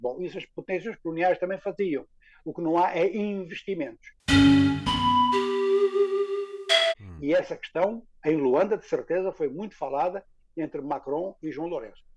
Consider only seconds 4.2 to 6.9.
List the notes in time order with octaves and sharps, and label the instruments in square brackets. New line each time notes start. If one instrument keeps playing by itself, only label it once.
[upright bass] G2 D3 [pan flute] C#4
[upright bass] B3 [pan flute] B5
[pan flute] G4
E5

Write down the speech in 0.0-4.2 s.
Bom, isso as potências coloniais também faziam. O que não há é investimentos.